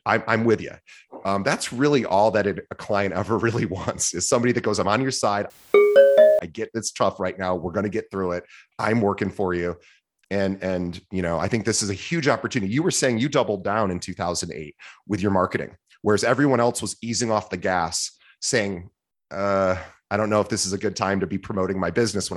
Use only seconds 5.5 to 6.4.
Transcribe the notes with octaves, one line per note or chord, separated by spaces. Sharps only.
G#4
C#5
D#5